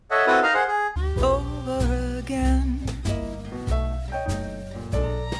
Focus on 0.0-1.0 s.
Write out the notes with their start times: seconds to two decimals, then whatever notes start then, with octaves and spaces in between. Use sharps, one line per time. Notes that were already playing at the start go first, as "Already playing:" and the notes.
0.11 A4 C#5 D#5 E5 F#5
0.27 C4 E4 F#4 A4 B4 D#6
0.43 D#4 A#4 D#5 F5
0.54 G#4 C5 F#5
0.68 G#4